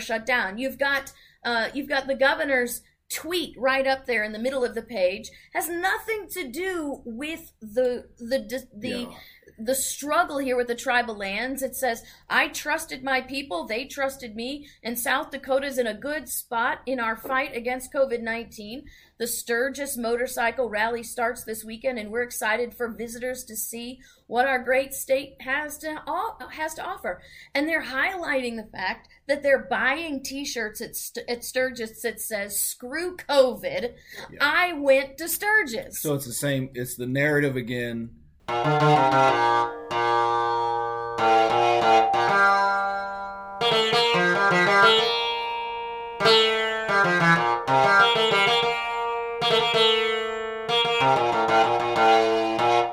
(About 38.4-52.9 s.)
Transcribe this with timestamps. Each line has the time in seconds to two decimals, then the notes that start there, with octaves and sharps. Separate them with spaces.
38.48 A#2
38.64 D3
38.80 D3
38.96 C3
39.11 C3
39.28 A#2
39.91 A#2
41.18 A2
41.50 A#2
41.81 A2
42.13 A#2
42.29 G3
43.61 A#3
43.71 A3
43.93 A#3
44.14 F3
44.35 G3
44.51 F3
44.66 G3
44.82 A3
44.98 A#3
46.20 G3
46.25 A3
46.88 G3
47.04 F3
47.20 E3
47.36 A#2
47.67 C3
47.84 G3
47.99 A#3
48.15 A3
48.31 G3
48.47 A#3
48.62 A#3
49.42 A#3
49.50 A3
49.59 A#3
49.74 A3
50.69 A#3
50.85 A#3
51.00 C3
51.16 A#2
51.32 A2
51.48 A2
51.64 A#2
51.80 A#2
51.96 A2
52.59 A#2